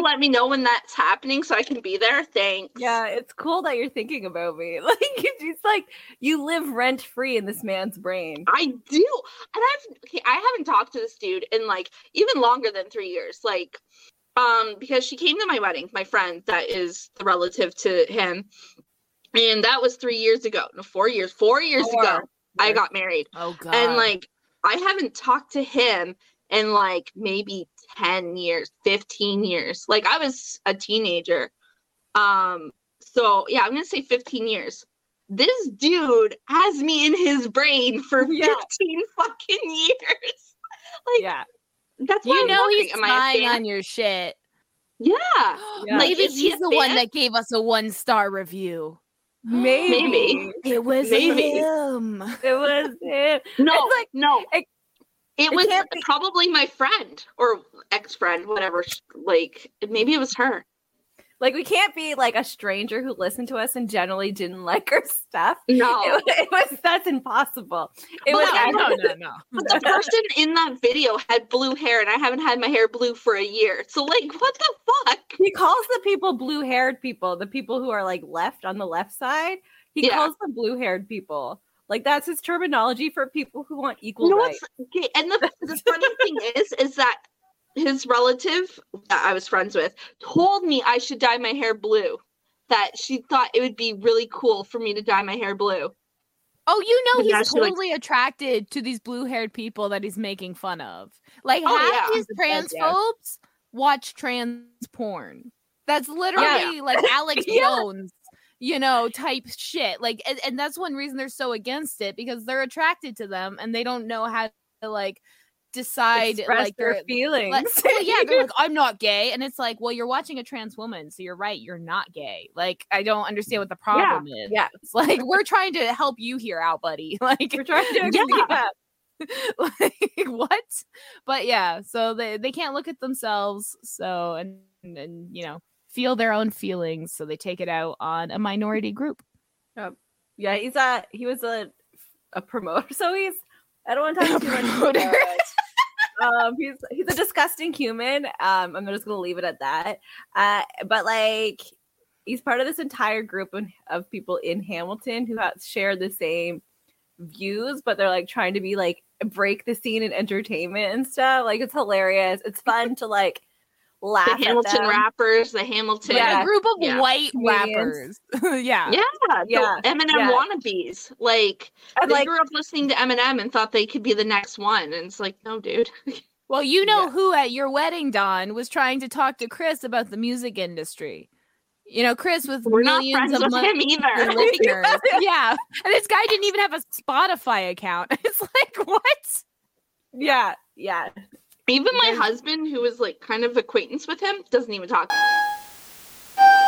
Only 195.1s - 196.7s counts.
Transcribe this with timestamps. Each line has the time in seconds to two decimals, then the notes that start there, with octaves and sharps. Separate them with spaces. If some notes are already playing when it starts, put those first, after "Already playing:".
Already playing: G#5
196.38 G5